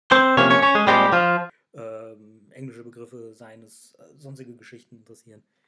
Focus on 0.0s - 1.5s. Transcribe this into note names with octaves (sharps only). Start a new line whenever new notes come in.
C4 C5
C3 F3 A#3 C#4 C#5
C#4 C#5
C#4 C#5
G#3 G#4
A#2 G3 G#3 C4 G4
F3 F4